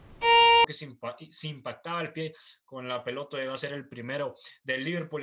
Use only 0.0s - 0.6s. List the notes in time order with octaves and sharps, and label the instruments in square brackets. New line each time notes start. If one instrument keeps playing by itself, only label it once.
[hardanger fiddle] A#4